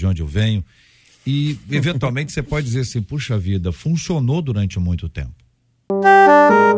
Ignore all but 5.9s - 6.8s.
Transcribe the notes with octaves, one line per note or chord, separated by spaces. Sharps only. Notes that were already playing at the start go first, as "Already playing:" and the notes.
Already playing: G3
G4
D4
G#3 A#4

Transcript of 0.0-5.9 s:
de onde eu venho, e eventualmente você pode dizer assim, puxa vida, funcionou durante muito tempo.